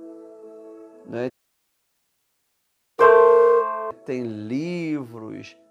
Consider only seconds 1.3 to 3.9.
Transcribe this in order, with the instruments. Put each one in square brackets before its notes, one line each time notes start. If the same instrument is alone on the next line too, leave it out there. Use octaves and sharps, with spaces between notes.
[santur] A3 C5 D6 [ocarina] A#4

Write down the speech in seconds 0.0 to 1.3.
Né?